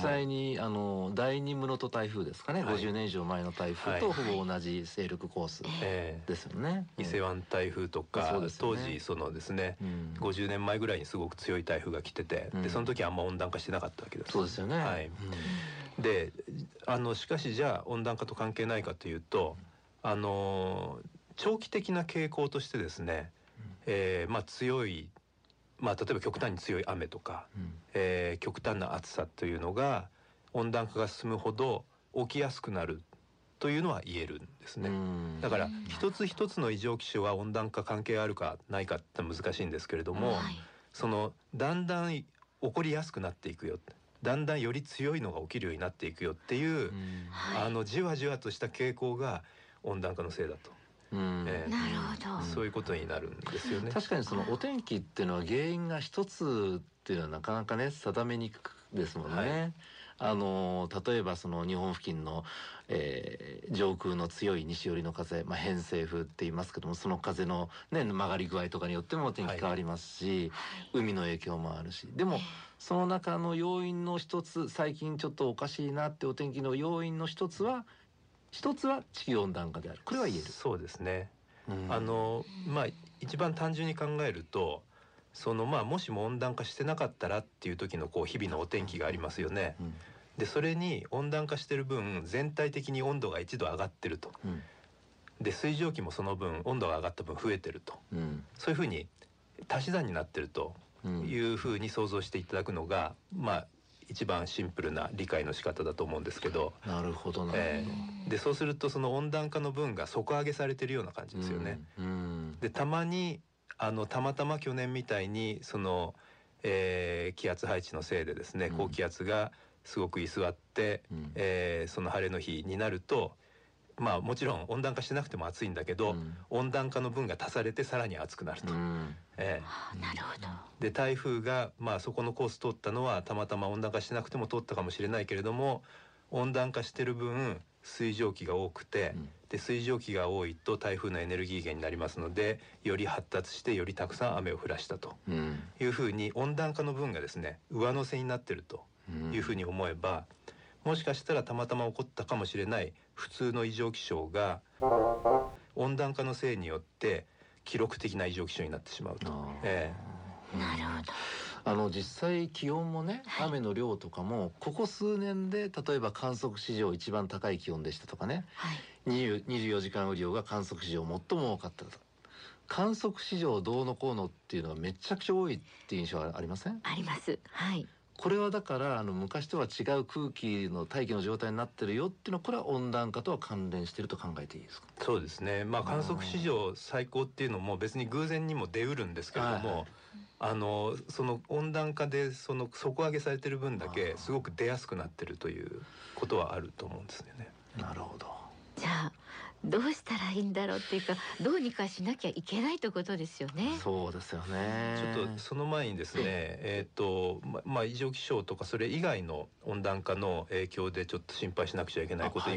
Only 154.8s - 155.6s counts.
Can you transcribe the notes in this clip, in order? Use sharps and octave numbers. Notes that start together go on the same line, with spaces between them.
C3
A#2
A2
A#2
A#2
C3